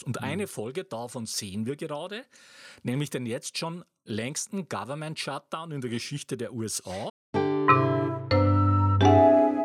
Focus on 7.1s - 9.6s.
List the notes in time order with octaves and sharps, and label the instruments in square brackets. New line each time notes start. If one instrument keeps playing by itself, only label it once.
[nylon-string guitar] D3 G4 G5
[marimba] G#2 C3 D6 [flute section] E4
[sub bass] G2 [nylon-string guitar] B3 D4 [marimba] C5 [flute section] A#5 E6
[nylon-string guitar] C4 D4 E4 [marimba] G4 F#5 [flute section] G#4 E5 G#5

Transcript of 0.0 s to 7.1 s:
Und mhm. eine Folge davon sehen wir gerade, nämlich den jetzt schon längsten Government Shutdown in der Geschichte der USA.